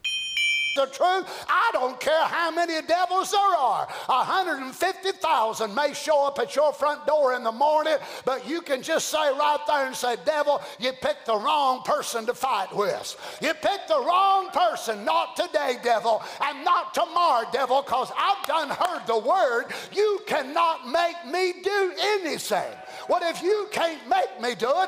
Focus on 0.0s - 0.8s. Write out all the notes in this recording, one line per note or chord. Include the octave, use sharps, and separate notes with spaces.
D#7 G7
D7 F#7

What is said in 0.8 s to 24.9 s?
the truth, I don't care how many devils there are. 150,000 may show up at your front door in the morning, but you can just say right there and say, Devil, you picked the wrong person to fight with. You picked the wrong person, not today, devil, and not tomorrow, devil devil because I've done heard the word. You cannot make me do anything. What if you can't make me do it